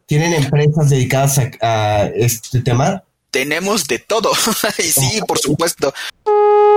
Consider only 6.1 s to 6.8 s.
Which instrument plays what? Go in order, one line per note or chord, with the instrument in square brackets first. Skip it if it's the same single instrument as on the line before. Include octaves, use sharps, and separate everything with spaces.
[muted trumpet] G#4